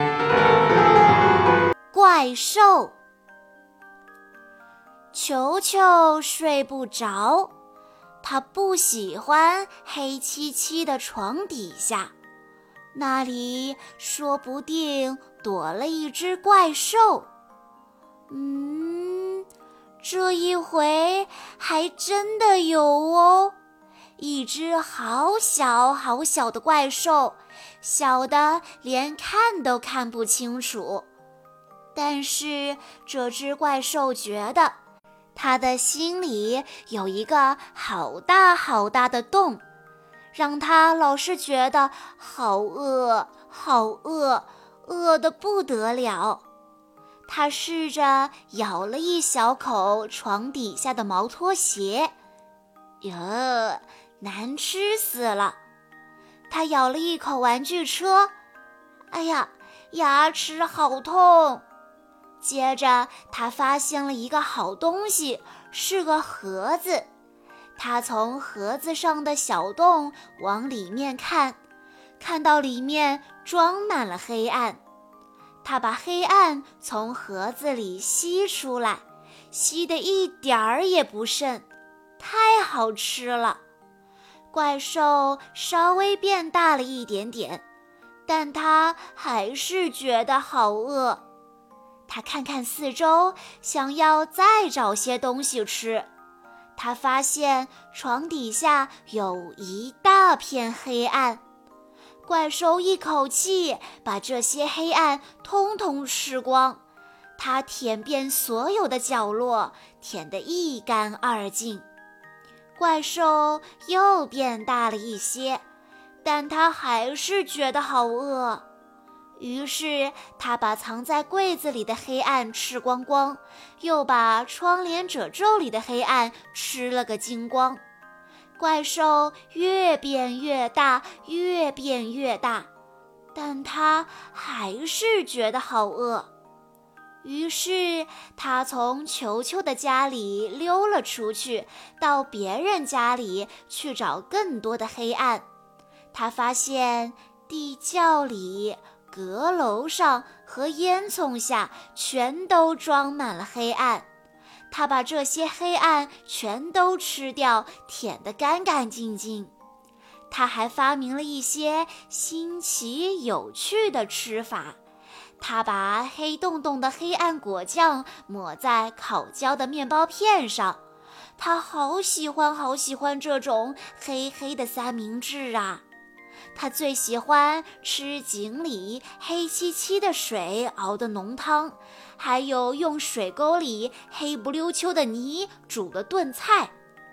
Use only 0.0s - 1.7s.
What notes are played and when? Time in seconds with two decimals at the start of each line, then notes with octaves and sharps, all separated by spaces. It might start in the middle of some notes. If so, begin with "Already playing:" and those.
Already playing: D3 A4
0.20 A#4
0.29 G#1 B4
0.37 A#4
0.45 A4
0.70 F3 A4
0.77 G#4
0.85 A4
0.96 G#4
1.09 G2
1.21 F#4
1.46 F3 B4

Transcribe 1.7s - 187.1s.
怪兽，球球睡不着，他不喜欢黑漆漆的床底下，那里说不定躲了一只怪兽。嗯，这一回还真的有哦。一只好小好小的怪兽，小的连看都看不清楚。但是这只怪兽觉得，它的心里有一个好大好大的洞，让它老是觉得好饿，好饿，饿得不得了。它试着咬了一小口床底下的毛拖鞋，哟。难吃死了！他咬了一口玩具车，哎呀，牙齿好痛。接着，他发现了一个好东西，是个盒子。他从盒子上的小洞往里面看，看到里面装满了黑暗。他把黑暗从盒子里吸出来，吸得一点儿也不剩，太好吃了。怪兽稍微变大了一点点，但他还是觉得好饿。他看看四周，想要再找些东西吃。他发现床底下有一大片黑暗。怪兽一口气把这些黑暗通通吃光，它舔遍所有的角落，舔得一干二净。怪兽又变大了一些，但它还是觉得好饿。于是他把藏在柜子里的黑暗吃光光，又把窗帘褶皱里的黑暗吃了个精光。怪兽越变越大，越变越大，但他还是觉得好饿。于是，他从球球的家里溜了出去，到别人家里去找更多的黑暗。他发现地窖里、阁楼上和烟囱下全都装满了黑暗。他把这些黑暗全都吃掉，舔得干干净净。他还发明了一些新奇有趣的吃法。他把黑洞洞的黑暗果酱抹在烤焦的面包片上，他好喜欢好喜欢这种黑黑的三明治啊！他最喜欢吃井里黑漆漆的水熬的浓汤，还有用水沟里黑不溜秋的泥煮的炖菜。